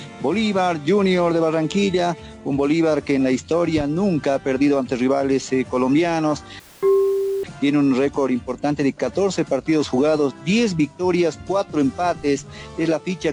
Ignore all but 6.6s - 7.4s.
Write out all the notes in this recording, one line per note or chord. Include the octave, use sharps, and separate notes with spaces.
G4